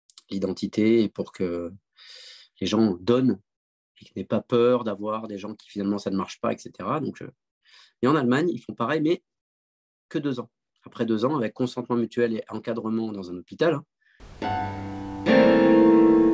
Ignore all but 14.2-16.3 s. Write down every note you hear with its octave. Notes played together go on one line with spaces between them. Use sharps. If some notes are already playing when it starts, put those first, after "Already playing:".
G2 F#5
D#3 E3 G3 A3 A#3 C4